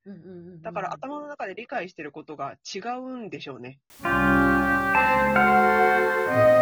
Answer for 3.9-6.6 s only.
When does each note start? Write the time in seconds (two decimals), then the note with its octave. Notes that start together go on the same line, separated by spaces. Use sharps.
4.05 C2 G3 C#4 F4 G4
4.95 C#2 G#3 C4 C5 A5
5.36 F#4 A4 C5 F#5 F6
6.29 A#2 C4 D#5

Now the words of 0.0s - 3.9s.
うんうんうんうん。だから頭の中で理解してることが違うんでしょうね。